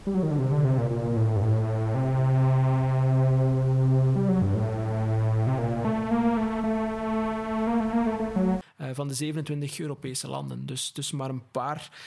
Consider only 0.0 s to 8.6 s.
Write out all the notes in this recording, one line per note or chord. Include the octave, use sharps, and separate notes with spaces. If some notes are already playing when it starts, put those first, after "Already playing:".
G3
F#3
D#3
D3
C3
D3
C3
A#2
A#2
A2
G2
A2
C3
G3
F#3
G2
A2
C3
A#2
A3
A#3
A3
A3
A#3
A3
A#3
A3
A3
F#3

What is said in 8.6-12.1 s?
uh, van de 27 Europese landen. Dus, dus maar een paar